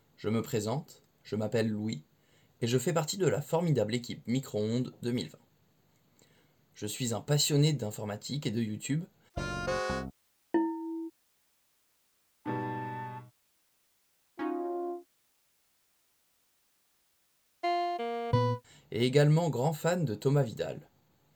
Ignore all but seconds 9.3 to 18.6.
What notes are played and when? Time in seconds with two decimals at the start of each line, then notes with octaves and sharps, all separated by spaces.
9.37 F#1 D2 A#2 F4 F5
9.67 G#3 F#4 C5
9.89 C2
10.54 E4
12.46 G#2 B2 G3 A5
14.39 C#4 D#4 F4 F#4
17.63 F4
17.99 A#3
18.33 A#2 B3 B4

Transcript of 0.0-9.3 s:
je me présente, je m'appelle Louis, et je fais partie de la formidable équipe Micro-ondes 2020. Je suis un passionné d'informatique et de YouTube,